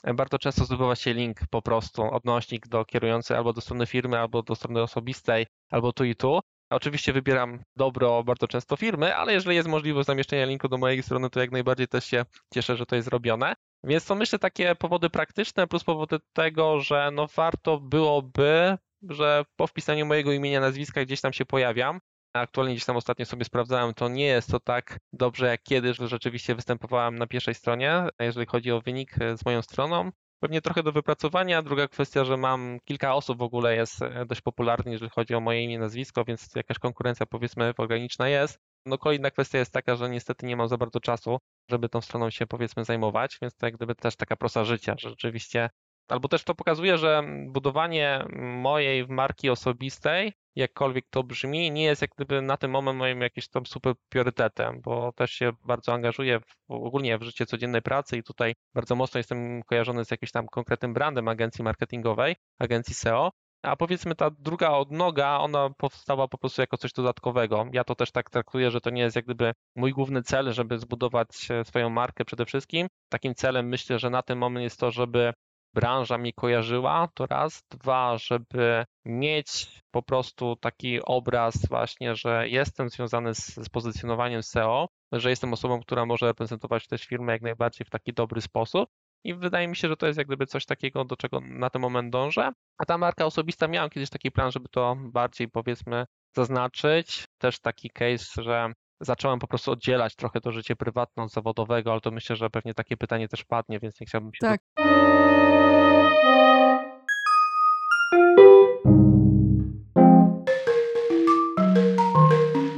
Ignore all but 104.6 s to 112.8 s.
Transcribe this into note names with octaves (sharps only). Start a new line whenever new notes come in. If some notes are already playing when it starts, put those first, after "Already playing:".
F#2 D4 D#4 D#5
C4 C#4
G#6
D#6
F6
F4
G4 B4
C2 G#2
F3 G#3 C4
C5
A#4
A#4
E4
D6
F#3
A#4
A#5
D#3
A#4
C#4